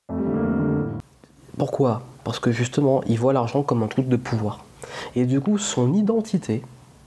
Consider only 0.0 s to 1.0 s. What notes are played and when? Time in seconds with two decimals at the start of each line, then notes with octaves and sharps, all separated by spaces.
0.09 F2 A3
0.18 G3
0.26 D3 A3
0.34 A#3
0.42 F2 A3
0.59 D3 G3
0.77 A2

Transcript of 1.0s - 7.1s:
pourquoi? Parce que justement, il voit l'argent comme un truc de pouvoir. Et du coup, son identité,